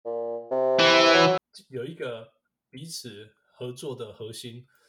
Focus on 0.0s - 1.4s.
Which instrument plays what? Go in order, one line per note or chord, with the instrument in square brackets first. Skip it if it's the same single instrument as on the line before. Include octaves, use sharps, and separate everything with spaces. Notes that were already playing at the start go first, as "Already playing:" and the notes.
[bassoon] A#2
C3
[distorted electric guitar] E3
[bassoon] F#3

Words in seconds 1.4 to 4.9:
有一个彼此合作的核心。